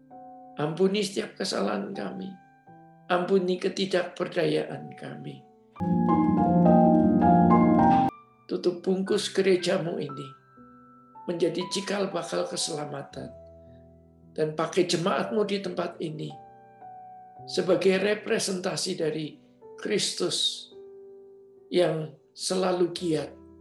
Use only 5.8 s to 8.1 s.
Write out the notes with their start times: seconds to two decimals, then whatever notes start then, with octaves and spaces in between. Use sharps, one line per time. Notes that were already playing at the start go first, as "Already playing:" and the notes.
Already playing: G2 F3 G#5
5.90 A#3
6.09 D#4 G#5 C6
6.28 G2
6.37 F5 G#5
6.46 F3
6.65 A#3 D#5 G5
6.85 D#4
7.03 G2
7.21 F3 F5 G#5
7.41 A#3
7.50 G#5 C6
7.60 D#4
7.78 C3 G5 A#5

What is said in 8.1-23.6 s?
Tutup bungkus gerejamu ini menjadi cikal bakal keselamatan. Dan pakai jemaatmu di tempat ini sebagai representasi dari Kristus yang selalu giat